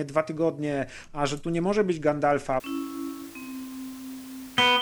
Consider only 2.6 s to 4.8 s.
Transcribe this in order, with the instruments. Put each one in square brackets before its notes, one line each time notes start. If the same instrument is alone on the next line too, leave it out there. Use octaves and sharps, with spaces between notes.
[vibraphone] C#4 E4
C4
[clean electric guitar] B3 [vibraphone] B4 [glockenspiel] G7